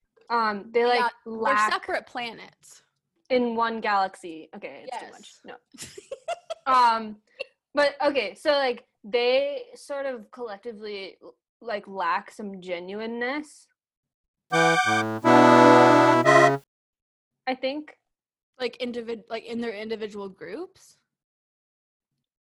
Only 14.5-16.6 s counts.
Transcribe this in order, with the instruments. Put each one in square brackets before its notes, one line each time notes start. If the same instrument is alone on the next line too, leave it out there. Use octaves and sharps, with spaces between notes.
[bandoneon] E3 [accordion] F#5 D6 G6
[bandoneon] A2
[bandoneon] B2 E4 [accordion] B3 D4
[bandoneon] C#3 [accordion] F4 D#5 E5